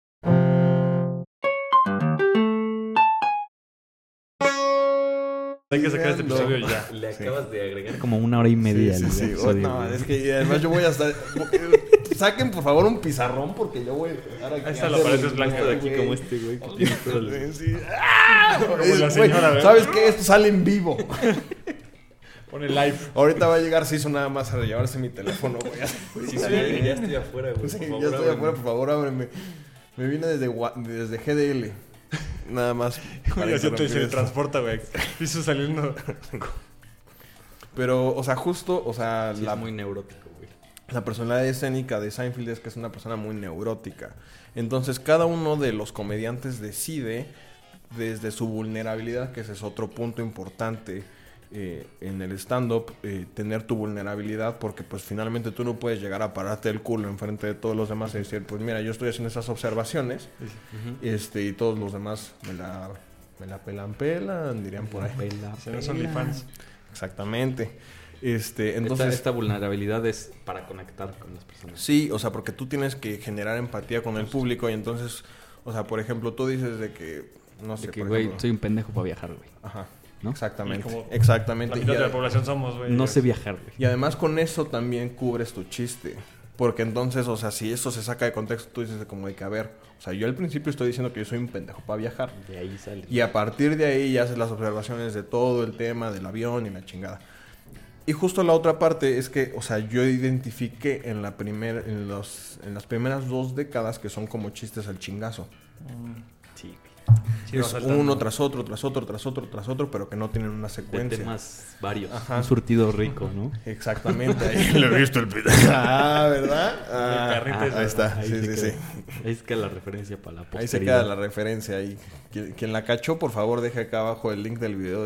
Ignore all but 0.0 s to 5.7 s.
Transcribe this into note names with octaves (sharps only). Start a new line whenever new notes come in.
C3 F3
C#5
C6
G2
D#2
G4
A3
A5
G#5
C#4 C#5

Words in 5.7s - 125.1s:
hay que sacar este episodio ya. Le Sí. acabas de agregar como una hora y media Sí, sí, sí. Oh, no, güey. es que además yo voy a estar. Saquen por favor un pizarrón porque yo voy a empezar aquí. Ahí está a la pared es blanca de aquí güey. como este, güey. que tiene todo el- Sí. ¡Ah! Como la señora. ¿Sabes qué? Esto sale en vivo. Pone live. Ahorita va a llegar Siso nada más a llevarse mi teléfono, güey. Sí, sí, ya, ya estoy afuera, güey. Sí, ya estoy afuera, por favor, ábreme. Me vine desde, desde GDL. Nada más. Ya se te se transporta, güey. Hizo saliendo. Pero, o sea, justo, o sea, Sí, la, es muy neurótico, güey. La personalidad escénica de Seinfeld es que es una persona muy neurótica. Entonces, cada uno de los comediantes decide desde su vulnerabilidad, que ese es otro punto importante eh, en el stand-up, eh, tener tu vulnerabilidad, porque pues finalmente tú no puedes llegar a pararte el culo enfrente de todos los demás y decir, pues mira, yo estoy haciendo esas observaciones, este, y todos los demás me la, me la pelan, pelan, dirían por ahí. Pela. OnlyFans. Exactamente. Este, entonces... esta, vulnerabilidad es para conectar con las personas. Sí, o sea, porque tú tienes que generar empatía con el público y entonces, o sea, por ejemplo, tú dices de que, no sé, De que, por güey, ejemplo- soy un pendejo para viajar, güey. Ajá, ¿no? exactamente, Y como exactamente. La Y, mitad de la población somos, güey. No sé viajar, güey. y además con eso también cubres tu chiste, porque entonces, o sea, si eso se saca de contexto, tú dices como de que, a ver, o sea, yo al principio estoy diciendo que yo soy un pendejo para viajar. De ahí sale. Y a partir de ahí ya haces las observaciones de todo el tema del avión y la chingada. Y justo la otra parte es que, o sea, yo identifiqué en la primer, en los, en las primeras dos décadas que son como chistes al chingazo. Güey. Sí, va es saltando. uno tras otro, tras otro, tras otro, tras otro, pero que no tienen una De secuencia. temas varios. Ajá. Un surtido rico, ¿no? Exactamente, ahí lo he visto el. Ah, ¿verdad? Ah, El ah, ahí está, Ahí sí, se sí, queda. sí. Ahí se queda la referencia para la Ahí posteridad. se queda la referencia ahí. Quien, quien la cachó, por favor, deje acá abajo el link del video